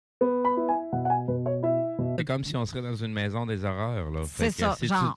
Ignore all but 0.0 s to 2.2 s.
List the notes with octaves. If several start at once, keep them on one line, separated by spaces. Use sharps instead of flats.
B3
B5
E4
G#5
B2 F#5
F#5
G#5
B2 B4
C#5
E4 E5
B2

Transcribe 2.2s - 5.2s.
c'est comme si on serait dans une maison des horreurs. là. C'est ça, si genre.